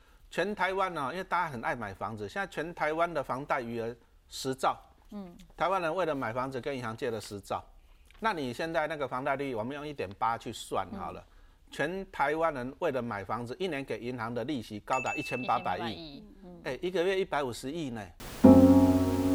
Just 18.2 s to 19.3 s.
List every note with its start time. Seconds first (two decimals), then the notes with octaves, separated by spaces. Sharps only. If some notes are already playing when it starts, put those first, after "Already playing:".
18.44 F#2 C4